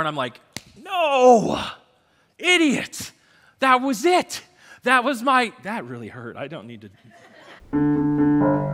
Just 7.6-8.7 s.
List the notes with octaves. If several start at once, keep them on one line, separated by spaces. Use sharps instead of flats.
D3
D3
D3
G1